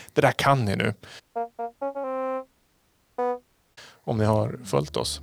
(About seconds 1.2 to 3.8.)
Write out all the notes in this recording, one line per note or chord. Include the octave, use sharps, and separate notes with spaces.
A#3
A#3
C#4
C#4
C4
B3